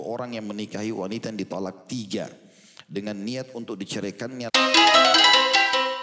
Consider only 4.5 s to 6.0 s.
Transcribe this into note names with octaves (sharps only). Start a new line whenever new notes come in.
C4 D#5
E4 G#4
D#5
C4 E5
F#5
E4 G5
G#4
B5
C4
E4 G4
C4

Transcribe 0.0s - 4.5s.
orang yang menikahi wanita yang ditolak tiga dengan niat untuk diceraikannya